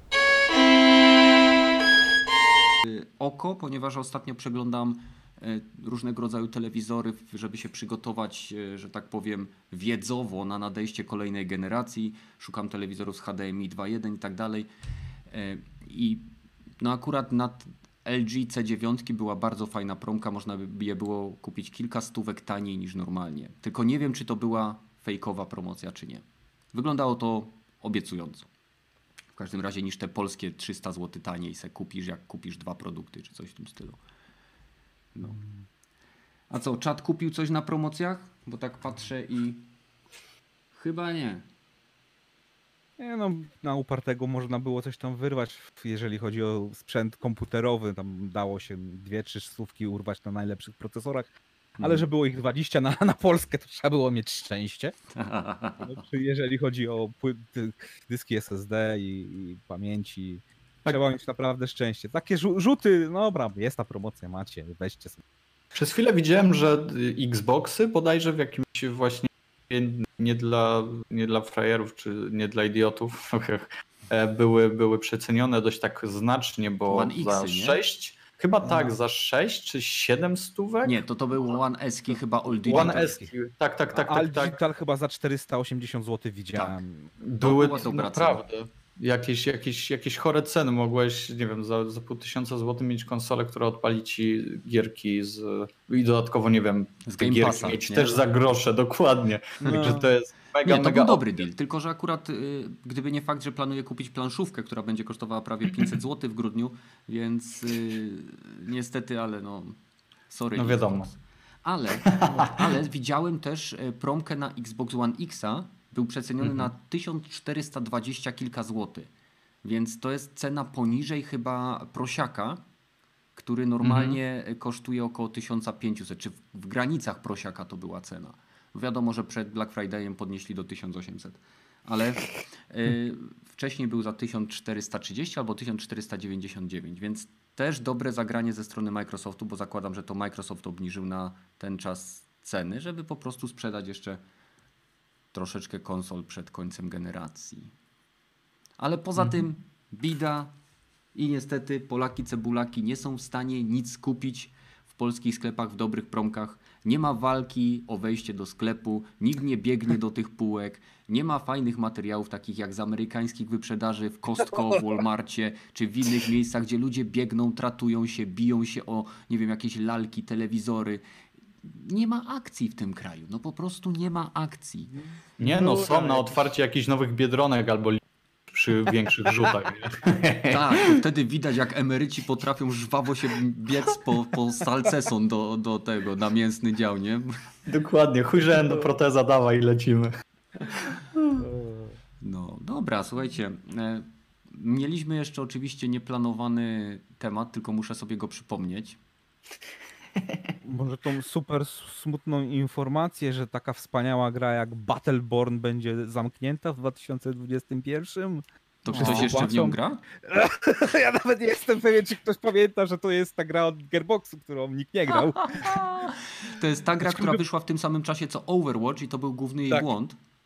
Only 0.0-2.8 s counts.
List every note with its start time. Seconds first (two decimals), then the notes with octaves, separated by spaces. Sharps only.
0.13 C#5
0.52 C4 E4
1.83 G#6
2.28 A#5 C6